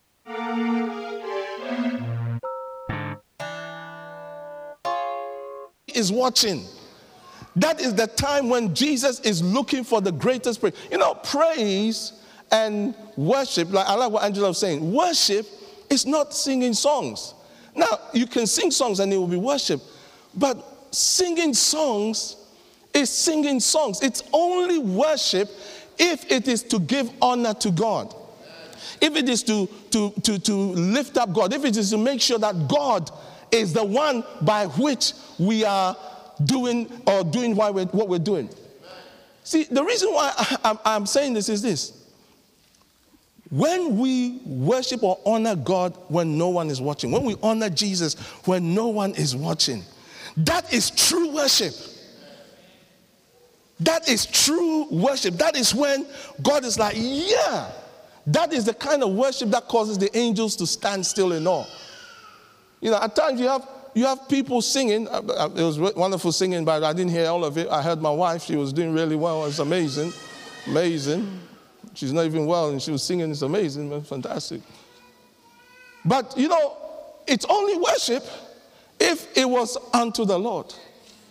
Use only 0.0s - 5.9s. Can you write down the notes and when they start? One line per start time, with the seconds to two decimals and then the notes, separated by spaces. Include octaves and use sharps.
0.24 A#3 A4 F5 F#5 A#5 D6
0.82 G#4 A#4 F5
1.17 G4 A4 D5 G#5 C6
1.57 A#3 B3 C5 C#5 E5
1.96 A#2
2.43 C5 A#5 E6
2.89 G#2 D3
3.40 E3 D4
4.85 F4 G#4 C#5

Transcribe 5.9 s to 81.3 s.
is watching. That is the time when Jesus is looking for the greatest praise. You know, praise and worship, like I like what Angela was saying, worship is not singing songs. Now, you can sing songs and it will be worship, but singing songs is singing songs. It's only worship if it is to give honor to God. If it is to, to, to, to lift up God, if it is to make sure that God is the one by which we are doing or doing what we're, what we're doing. See, the reason why I, I'm saying this is this when we worship or honor God when no one is watching, when we honor Jesus when no one is watching, that is true worship. That is true worship. That is when God is like, yeah, that is the kind of worship that causes the angels to stand still in awe. You know, at times you have you have people singing. Uh, uh, it was wonderful singing, but I didn't hear all of it. I heard my wife; she was doing really well. It's amazing, amazing. She's not even well, and she was singing. It's amazing, fantastic. But you know, it's only worship if it was unto the Lord.